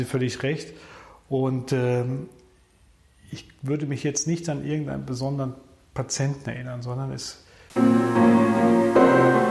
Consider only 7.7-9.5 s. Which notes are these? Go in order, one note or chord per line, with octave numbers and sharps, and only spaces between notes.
A#2 F#3 C4
A2 F3 A#3 C#4
F3 A#3 C#4
C3 F3 C4 F#4 C5
A3